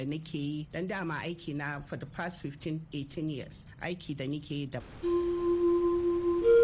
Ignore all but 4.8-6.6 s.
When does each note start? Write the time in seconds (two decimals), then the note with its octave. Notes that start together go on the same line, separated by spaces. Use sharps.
5.02 F4
6.42 A#4